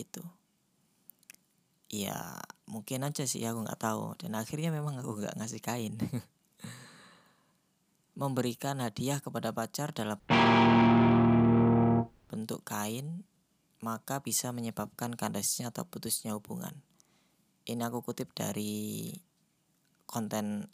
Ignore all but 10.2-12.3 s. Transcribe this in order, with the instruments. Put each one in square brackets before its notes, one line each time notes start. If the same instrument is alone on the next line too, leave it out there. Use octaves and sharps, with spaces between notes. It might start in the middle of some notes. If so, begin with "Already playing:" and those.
[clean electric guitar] D#2 A#2 F#3 E4 G4